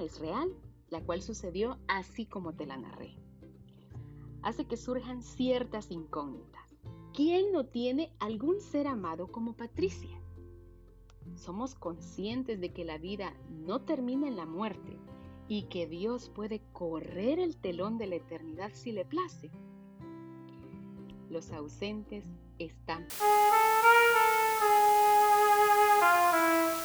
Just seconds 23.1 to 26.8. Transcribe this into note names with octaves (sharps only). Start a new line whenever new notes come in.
G#4
A4
A#4
A4
G#4
F4
E4